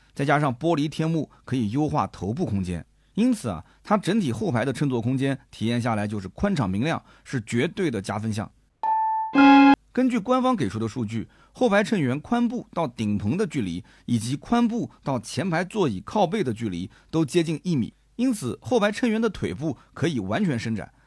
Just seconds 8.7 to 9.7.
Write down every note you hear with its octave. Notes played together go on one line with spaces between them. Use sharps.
A5
C#4 C5 G#5 F6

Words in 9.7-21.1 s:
根据官方给出的数据，后排乘员髋部到顶棚的距离，以及髋部到前排座椅靠背的距离都接近一米，因此后排乘员的腿部可以完全伸展。